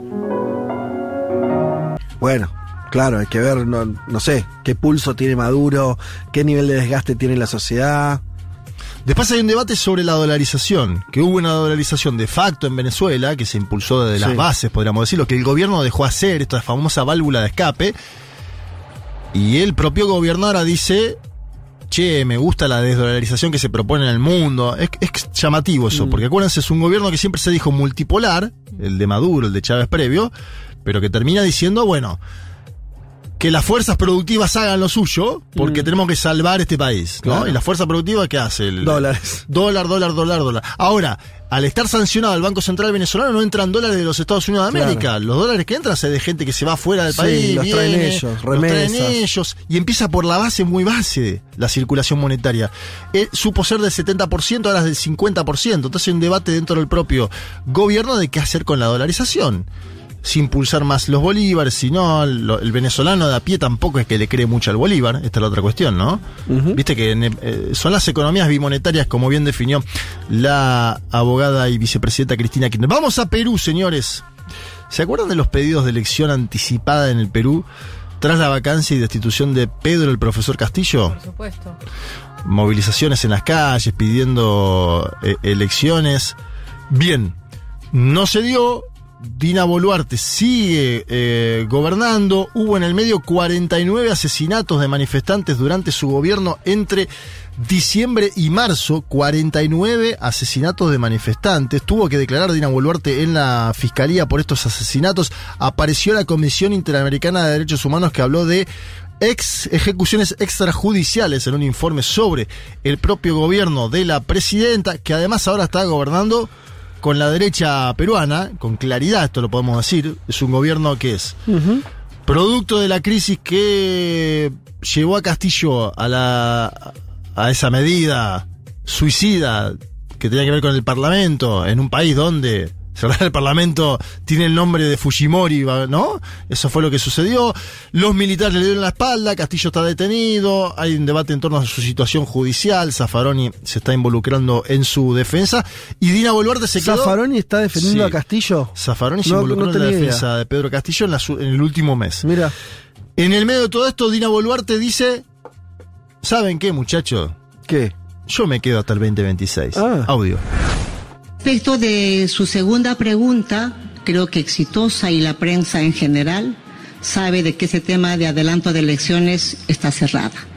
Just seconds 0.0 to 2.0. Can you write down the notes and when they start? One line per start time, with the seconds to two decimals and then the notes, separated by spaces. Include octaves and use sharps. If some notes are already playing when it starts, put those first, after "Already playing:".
Already playing: B2
0.11 G#3
0.23 C#5
0.30 B2 B4
0.50 B2
0.69 B2 F5
0.90 C#4
1.10 C#4
1.30 B2
1.43 F5
1.50 D#3 D#5
1.71 D#3